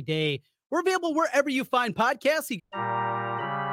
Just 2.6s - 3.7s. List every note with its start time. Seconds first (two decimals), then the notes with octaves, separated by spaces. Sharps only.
2.73 A#2 G3 A#5
3.39 C#3 G3 B5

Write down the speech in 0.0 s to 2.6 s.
day. We're available wherever you find podcasts. You